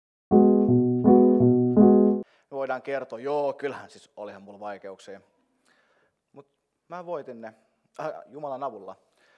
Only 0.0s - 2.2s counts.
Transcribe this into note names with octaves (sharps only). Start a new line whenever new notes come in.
G#3 B3 F#4
B2
G#3 B3 F#4
B2
G#3 B3 F#4